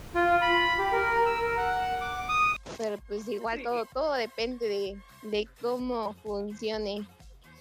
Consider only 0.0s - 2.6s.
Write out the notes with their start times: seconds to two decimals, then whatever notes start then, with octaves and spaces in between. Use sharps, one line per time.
0.15 F4
0.41 B5
0.78 G4
0.92 A#4
1.26 E6
1.42 A#4
1.57 F#5
2.01 D6
2.29 D#6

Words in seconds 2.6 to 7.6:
pero pues igual todo, todo depende de, de cómo funcione